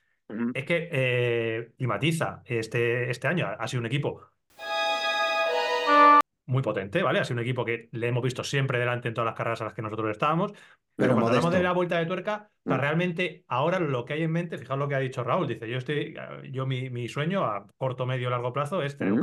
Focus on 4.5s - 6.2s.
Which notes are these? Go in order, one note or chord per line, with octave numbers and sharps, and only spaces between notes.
E5 G#5 D#6
B4 D#5 A#5
D4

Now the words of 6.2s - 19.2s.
muy potente, ¿vale? Ha sido un equipo que le hemos visto siempre delante en todas las carreras a las que nosotros estábamos. Pero Pero cuando hablamos de la vuelta de tuerca, Mm. realmente ahora lo que hay en mente, fijaos lo que ha dicho Raúl, dice, yo estoy, yo mi, mi sueño a corto, medio, largo plazo es tener un Mm.